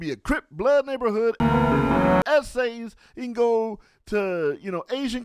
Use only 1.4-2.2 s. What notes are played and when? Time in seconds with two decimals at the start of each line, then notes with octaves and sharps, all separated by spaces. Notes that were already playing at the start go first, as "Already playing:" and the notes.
Already playing: D2 E3 A#3
1.52 B3
1.72 C#3
1.91 E3 F#3